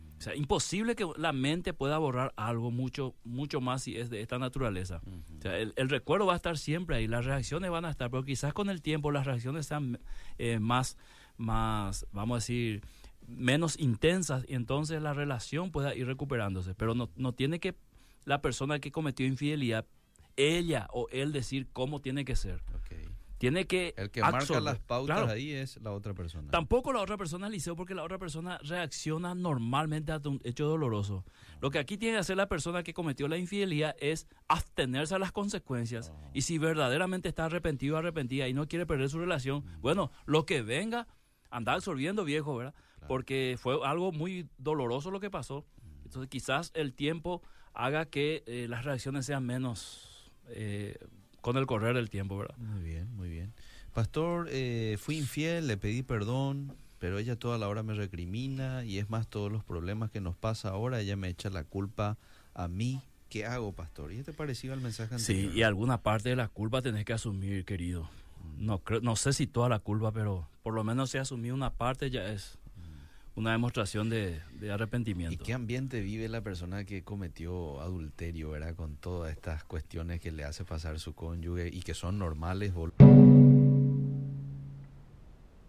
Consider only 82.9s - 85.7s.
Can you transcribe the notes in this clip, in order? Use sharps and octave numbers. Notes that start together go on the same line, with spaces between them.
C#3 G3 B3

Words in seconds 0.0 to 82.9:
O sea, imposible que la mente pueda borrar algo mucho, mucho más si es de esta naturaleza. O sea, el, recuerdo va a estar siempre ahí, las reacciones van a estar, pero quizás con el tiempo las reacciones sean eh, más, más, vamos a decir, menos intensas y entonces la relación pueda ir recuperándose. Pero no, no tiene que la persona que cometió infidelidad ella o él decir cómo tiene que ser. Tiene que El que marca las pautas ahí es la otra persona. Tampoco la otra persona liceo porque la otra persona reacciona normalmente a un hecho doloroso. Lo que aquí tiene que hacer la persona que cometió la infidelidad es abstenerse a las consecuencias. Oh. Y si verdaderamente está arrepentido o arrepentida y no quiere perder su relación, mm. bueno, lo que venga, anda absorbiendo viejo, ¿verdad? Porque fue algo muy doloroso lo que pasó. Mm. Entonces quizás el tiempo haga que eh, las reacciones sean menos eh, con el correr del tiempo, ¿verdad? Muy bien, muy bien. Pastor, eh, fui infiel, le pedí perdón, pero ella toda la hora me recrimina y es más todos los problemas que nos pasa ahora, ella me echa la culpa a mí. ¿Qué hago, pastor? ¿Y te parecido al mensaje anterior? Sí, y alguna parte de la culpa tenés que asumir, querido. No, no sé si toda la culpa, pero por lo menos si asumir una parte ya es una demostración de, arrepentimiento. ¿Y qué ambiente vive la persona que cometió adulterio, verdad? Con todas estas cuestiones que le hace pasar su cónyuge y que son normales, vos